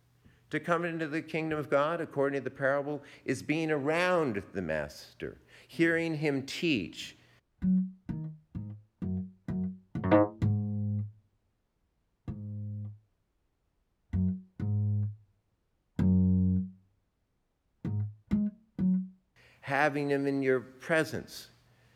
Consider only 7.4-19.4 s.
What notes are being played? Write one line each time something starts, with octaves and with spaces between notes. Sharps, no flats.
F#3
D#3
G#2
F#2
F#2
G#2
F#2
G#2
G#2
G#2
F#2
G#2
F#2
G#2
G#3
F#3